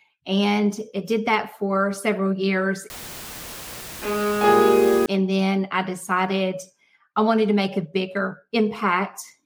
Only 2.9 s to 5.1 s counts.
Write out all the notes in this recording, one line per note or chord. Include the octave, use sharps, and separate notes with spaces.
G#3
A#2 G3 G#4 G#5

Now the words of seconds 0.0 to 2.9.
And it did that for several years.